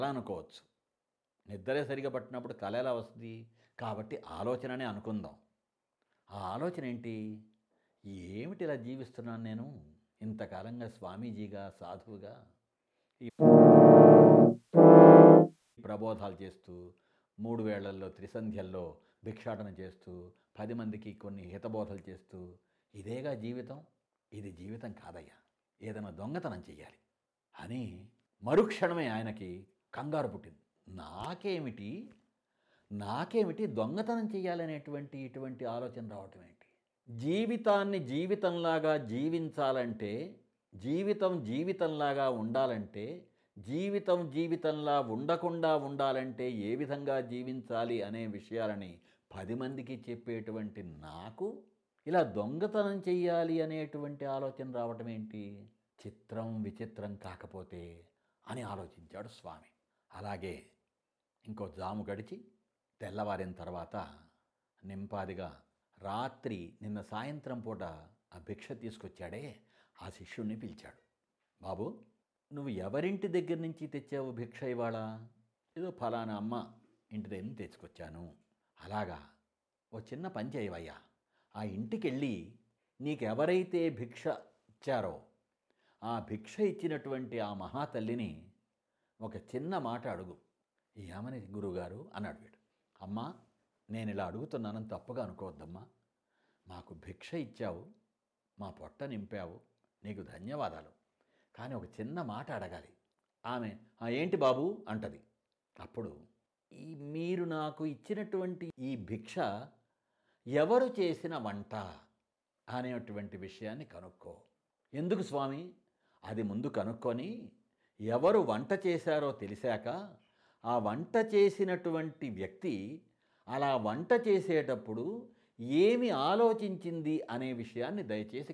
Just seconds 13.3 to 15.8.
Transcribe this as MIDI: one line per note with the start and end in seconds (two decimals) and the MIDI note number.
13.42 14.47 46
13.42 14.47 50
13.42 14.47 51
13.42 14.47 54
13.42 14.47 57
13.42 14.47 58
14.76 15.41 51
14.76 15.41 52
14.76 15.41 55
14.76 15.41 60
14.76 15.41 65
14.76 15.41 69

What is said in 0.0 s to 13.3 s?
అనుకోవచ్చు. నిద్రే సరిగా పట్టినప్పుడు కళ ఎలా వస్తుంది? కాబట్టి ఆలోచననే అనుకుందాం. ఆ ఆలోచన ఏంటి? ఏమిటి ఇలా జీవిస్తున్నాను నేను? ఇంతకాలంగా స్వామీజీగా సాధువుగా ఈ